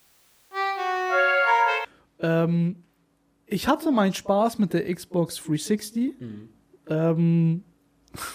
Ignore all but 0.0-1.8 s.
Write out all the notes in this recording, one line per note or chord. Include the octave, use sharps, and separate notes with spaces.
G4
F#4
C#5 F5
A#4 B5
A4 C5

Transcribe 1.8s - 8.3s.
Ähm, ich hatte meinen Spaß mit der Xbox 360. Ähm,